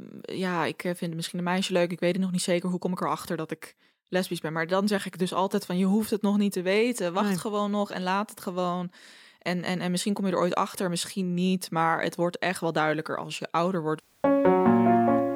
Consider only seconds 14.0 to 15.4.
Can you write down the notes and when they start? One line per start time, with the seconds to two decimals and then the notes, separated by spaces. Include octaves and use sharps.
14.24 C#4
14.45 F#3
14.66 A#2
14.86 F4
15.08 C#4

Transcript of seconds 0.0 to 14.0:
ja, ik eh, vind misschien een meisje leuk. Ik weet het nog niet zeker. Hoe kom ik erachter dat ik lesbisch ben? Maar dan zeg ik dus altijd van je hoeft het nog niet te weten. Wacht Nee. gewoon nog en laat het gewoon. En, en, en misschien kom je er ooit achter, misschien niet. Maar het wordt echt wel duidelijker als je ouder wordt.